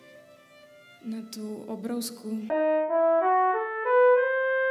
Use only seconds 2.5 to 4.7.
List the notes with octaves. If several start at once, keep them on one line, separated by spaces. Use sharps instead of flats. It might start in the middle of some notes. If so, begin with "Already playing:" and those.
Already playing: D#4
E4
F#4
A4
B4
C5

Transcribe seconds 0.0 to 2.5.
na tú obrovskú